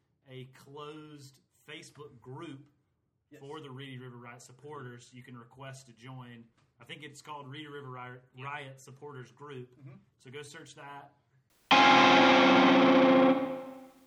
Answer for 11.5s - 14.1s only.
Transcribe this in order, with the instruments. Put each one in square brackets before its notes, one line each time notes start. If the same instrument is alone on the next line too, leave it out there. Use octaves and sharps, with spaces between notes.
[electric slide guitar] C4 C#4 F4 C5 G#5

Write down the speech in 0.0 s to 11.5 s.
a closed Facebook group Yes. for the Reedy River Riot supporters. You can request to join. I think it's called Reedy River Riot, Riot Supporters Group. Mm-hmm. So go search that.